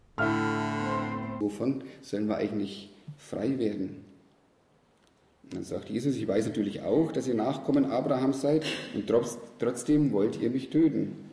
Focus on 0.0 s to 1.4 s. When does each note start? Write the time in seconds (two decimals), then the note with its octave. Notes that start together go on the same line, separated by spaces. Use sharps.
0.18 A2 D3 A3 E4 E5 F6
0.78 B3 C4 C5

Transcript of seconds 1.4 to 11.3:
Wovon sollen wir eigentlich frei werden? Und dann sagt Jesus, ich weiß natürlich auch, dass ihr Nachkommen Abrahams seid und trotz, trotzdem wollt ihr mich töten,